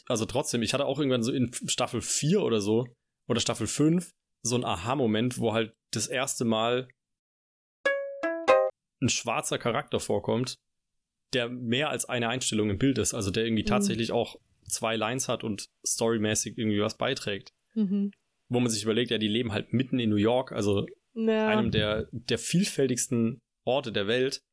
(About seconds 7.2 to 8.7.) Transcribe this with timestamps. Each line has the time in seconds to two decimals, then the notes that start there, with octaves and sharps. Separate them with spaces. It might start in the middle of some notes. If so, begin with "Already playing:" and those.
7.85 C#5
8.23 E4
8.48 G4 C5 D#5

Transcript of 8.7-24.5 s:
ein schwarzer Charakter vorkommt, der mehr als eine Einstellung im Bild ist, also der irgendwie Mhm. tatsächlich auch zwei Lines hat und storymäßig irgendwie was beiträgt. Mhm. Wo man sich überlegt, ja, die leben halt mitten in New York, also Ja. einem der, der vielfältigsten Orte der Welt.